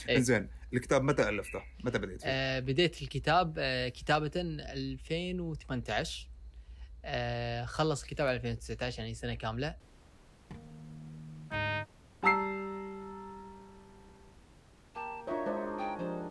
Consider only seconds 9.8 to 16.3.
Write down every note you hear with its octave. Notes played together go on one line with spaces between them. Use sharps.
D#3 A#3
D2 G#2 D#4
G3 A5 A#5 E6 C7
A#3 G4 A5
D4 D#4 F4 F#4 A#4 C#5 E5
G#3 D4 D#4 C5
G#4 G5
F3 D4 G4 C5 C6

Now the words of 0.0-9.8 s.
إيه. إنزين الكتاب متى ألفته؟ متى بديت فيه؟ آه بديت الكتاب آه كتابة 2018 آه خلص الكتاب على 2019 يعني سنة كاملة.